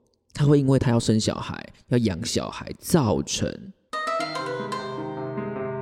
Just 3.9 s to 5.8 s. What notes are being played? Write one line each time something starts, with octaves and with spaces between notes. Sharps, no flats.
D#5
E5
D#3 F5
C3 C5
B4
G#3
C5
C3
D#3
C3
G#3
C3